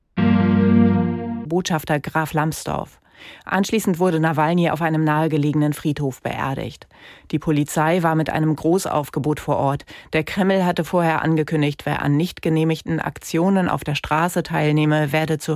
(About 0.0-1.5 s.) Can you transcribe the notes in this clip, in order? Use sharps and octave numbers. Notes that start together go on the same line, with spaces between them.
G2 F3 A#3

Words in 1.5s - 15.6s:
Botschafter Graf Lambsdorff. Anschließend wurde Nawalny auf einem nahegelegenen Friedhof beerdigt. Die Polizei war mit einem Großaufgebot vor Ort. Der Kreml hatte vorher angekündigt, wer an nicht genehmigten Aktionen auf der Straße teilnehme, werde zur